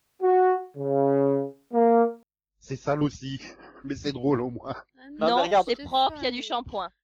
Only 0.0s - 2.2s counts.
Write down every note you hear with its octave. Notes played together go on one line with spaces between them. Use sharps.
F#4
C#3
A#3